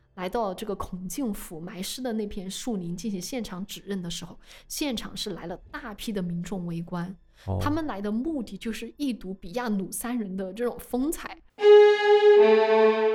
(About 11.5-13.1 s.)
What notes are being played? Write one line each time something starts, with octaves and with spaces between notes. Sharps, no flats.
G#4
A3